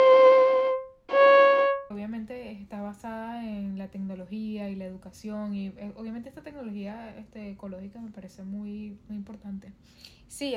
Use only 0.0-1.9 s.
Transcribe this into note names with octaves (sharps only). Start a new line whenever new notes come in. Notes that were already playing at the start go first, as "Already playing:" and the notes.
Already playing: C5
C#5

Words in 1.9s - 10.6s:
obviamente está basada en la tecnología y la educación y eh, obviamente esta tecnología este, ecológica me parece muy, muy importante. Sí,